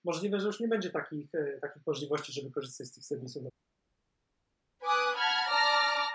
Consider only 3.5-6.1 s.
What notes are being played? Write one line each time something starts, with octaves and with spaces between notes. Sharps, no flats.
B4 G#5 D6 D#6 F#6
F#5 A5 B5 F6 G#6
D5 A5 A#5 D6 F6 A#6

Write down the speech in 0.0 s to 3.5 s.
możliwe, że już nie będzie takich, e, takich możliwości, żeby korzystać z tych serwisów na